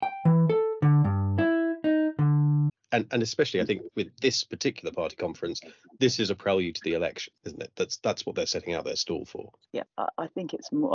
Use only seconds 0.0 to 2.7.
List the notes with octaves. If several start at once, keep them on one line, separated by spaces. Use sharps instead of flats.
G5
E3
A4
D3
G2
E4
D#4
D3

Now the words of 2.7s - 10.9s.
and and especially I think with this particular party conference, this is a prelude to the election, isn't it? That's that's what they're setting out their stall for. Yeah, I, think it's more.